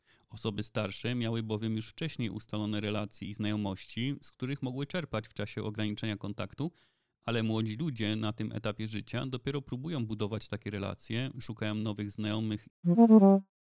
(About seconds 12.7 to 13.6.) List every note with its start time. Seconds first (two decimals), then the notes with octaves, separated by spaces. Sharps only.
12.84 F3
12.96 A#3
13.08 A3
13.20 G3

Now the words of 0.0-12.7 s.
Osoby starsze miały bowiem już wcześniej ustalone relacje i znajomości, z których mogły czerpać w czasie ograniczenia kontaktu, ale młodzi ludzie na tym etapie życia dopiero próbują budować takie relacje, szukają nowych znajomych